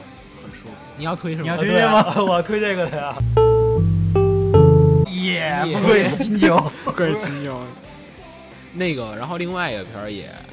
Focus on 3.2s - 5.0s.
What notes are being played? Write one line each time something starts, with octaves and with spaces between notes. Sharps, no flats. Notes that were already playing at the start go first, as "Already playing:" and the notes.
Already playing: B1 A#2
A4
G#1 G2 E3
G4
F2 C#3 E3 A4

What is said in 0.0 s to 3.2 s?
很舒服。你要推什么？你要推荐吗啊我要推这个的呀。